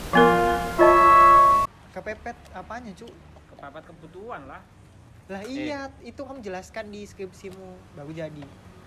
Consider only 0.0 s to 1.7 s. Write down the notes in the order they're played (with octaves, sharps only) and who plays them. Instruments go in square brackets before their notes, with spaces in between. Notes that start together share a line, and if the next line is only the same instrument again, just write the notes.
[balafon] F3 B3 A#4 [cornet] F4
[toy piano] F4 D#5 A5 [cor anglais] C#5 [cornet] E5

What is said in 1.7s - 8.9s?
kepepet apanya cu kepepet kebutuhan lah. lah iya itu kamu jelaskan di skripsimu baru jadi